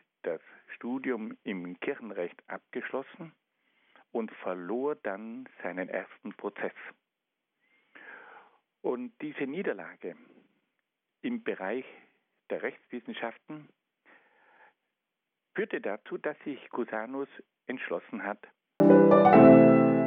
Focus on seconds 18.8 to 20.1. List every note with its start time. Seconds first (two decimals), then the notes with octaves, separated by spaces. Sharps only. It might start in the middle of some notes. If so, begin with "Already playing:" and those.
Already playing: E3 G3 D4
18.90 B4
19.11 D5
19.25 F#5
19.33 C3 E3 A3 C4 E5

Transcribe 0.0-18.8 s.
das Studium im Kirchenrecht abgeschlossen und verlor dann seinen ersten Prozess. Und diese Niederlage im Bereich der Rechtswissenschaften führte dazu, dass sich Cusanus entschlossen hat,